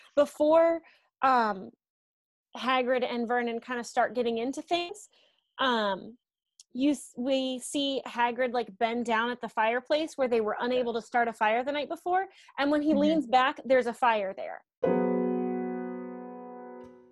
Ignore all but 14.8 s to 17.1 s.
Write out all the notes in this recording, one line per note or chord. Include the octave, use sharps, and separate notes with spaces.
F#3 B3 G#4 B4 C5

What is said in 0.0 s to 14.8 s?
before um hagrid and vernon kind of start getting into things um you we see hagrid like bend down at the fireplace where they were unable to start a fire the night before and when he Mhm. leans back there's a fire there